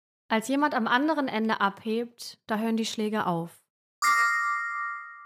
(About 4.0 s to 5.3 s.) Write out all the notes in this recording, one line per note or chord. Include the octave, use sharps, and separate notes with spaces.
D6 D#6 F6 A#6 C7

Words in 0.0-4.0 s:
Als jemand am anderen Ende abhebt, da hören die Schläge auf.